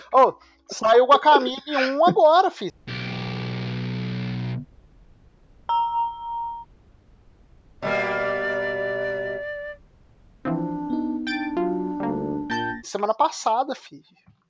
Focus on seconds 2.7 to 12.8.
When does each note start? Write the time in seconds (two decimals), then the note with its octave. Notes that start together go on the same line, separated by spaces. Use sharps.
2.89 B1 G4
5.69 A#5
7.82 B2 G3 A#3 D5
10.45 E3 F3 C4 D4
10.90 B3 D#4
11.27 D4 G5 A6 D7
11.57 F#3 F4
12.00 D2 G3 A#3
12.50 A#2 A#3 G5 A5 G6 A6 A#6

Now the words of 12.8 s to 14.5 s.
Semana passada, fi.